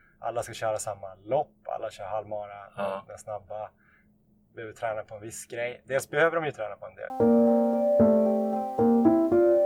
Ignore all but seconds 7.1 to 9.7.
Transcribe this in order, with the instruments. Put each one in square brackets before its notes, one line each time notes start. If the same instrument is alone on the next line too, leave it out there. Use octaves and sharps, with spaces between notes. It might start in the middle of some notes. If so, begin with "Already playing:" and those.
Already playing: [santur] C4
[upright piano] A#3 [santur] D5
[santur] C4
D5
[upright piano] A3 [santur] G4
[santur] G4
C4
[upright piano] A#3 [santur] C4
[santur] C4 [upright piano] E4
[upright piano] F4 [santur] D5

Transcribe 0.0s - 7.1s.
alla ska köra samma lopp, alla kör halvmara, ja. den snabba behöver träna på en viss grej. Dels behöver de ju träna på en